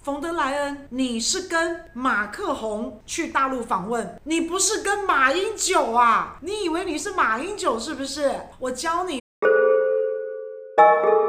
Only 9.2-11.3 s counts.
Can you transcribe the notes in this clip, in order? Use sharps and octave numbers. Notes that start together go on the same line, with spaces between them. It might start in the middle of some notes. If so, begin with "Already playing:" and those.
G#4 A4 C5
A#4 D#5 G#5 C#6 E6
G#4 A4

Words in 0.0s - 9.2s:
冯德莱恩，你是跟马克宏去大陆访问，你不是跟马英九啊？你以为你是马英九是？不是我教你。